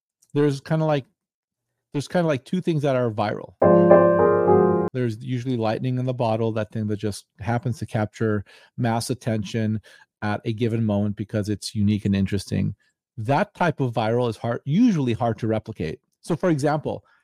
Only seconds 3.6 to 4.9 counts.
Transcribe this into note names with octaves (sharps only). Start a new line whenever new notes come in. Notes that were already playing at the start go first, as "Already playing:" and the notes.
G#2 F3 C5 D5
C5 D5
G#4 A#4
G#2 F3 F#4 G#4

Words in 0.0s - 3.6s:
There's kind of like there's kind of like two things that are viral.